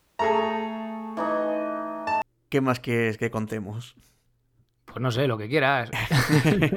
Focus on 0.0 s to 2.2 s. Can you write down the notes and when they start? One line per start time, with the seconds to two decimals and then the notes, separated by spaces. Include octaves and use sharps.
0.19 A3 G#4 A4 A#5
1.17 E3 D#4 D#5
2.07 A5